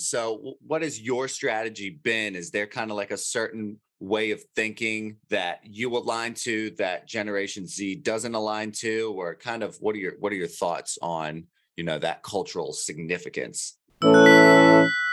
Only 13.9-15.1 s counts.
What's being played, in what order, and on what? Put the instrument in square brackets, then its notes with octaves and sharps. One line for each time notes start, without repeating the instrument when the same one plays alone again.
[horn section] A2 E3 A3 C#4 A4 [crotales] E6
[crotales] F#6
B6
B6